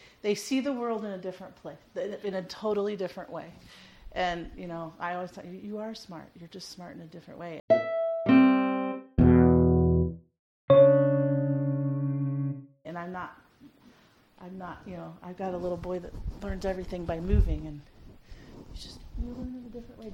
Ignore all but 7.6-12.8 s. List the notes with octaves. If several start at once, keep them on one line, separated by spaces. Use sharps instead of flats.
E5
G3 C4
E2 B2
C#3 D4 C#5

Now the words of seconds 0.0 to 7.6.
they see the world in a different place, in a totally different way. And you know, I always thought you, are smart. You're just smart in a different way.